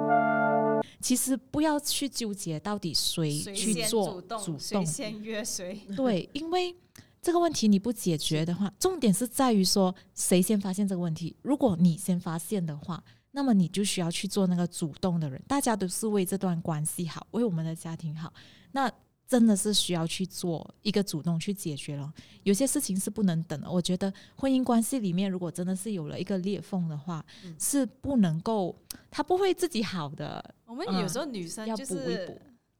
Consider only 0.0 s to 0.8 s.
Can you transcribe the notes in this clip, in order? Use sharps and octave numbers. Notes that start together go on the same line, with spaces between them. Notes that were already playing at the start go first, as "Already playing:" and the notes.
Already playing: D3 A3 D4
F5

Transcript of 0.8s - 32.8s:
其实不要去纠结到底谁去做主动，先约谁？对，因为这个问题你不解决的话，重点是在于说谁先发现这个问题。如果你先发现的话。那么你就需要去做那个主动的人，大家都是为这段关系好，为我们的家庭好，那真的是需要去做一个主动去解决了。有些事情是不能等的。我觉得婚姻关系里面，如果真的是有了一个裂缝的话，是不能够，他不会自己好的。我们有时候女生要补一补。